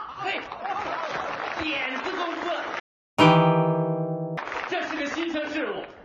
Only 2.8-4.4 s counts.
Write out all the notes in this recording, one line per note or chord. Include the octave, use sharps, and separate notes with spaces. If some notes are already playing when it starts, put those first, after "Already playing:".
D#3 E3 G4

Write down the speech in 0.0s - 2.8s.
嘿，点子公司，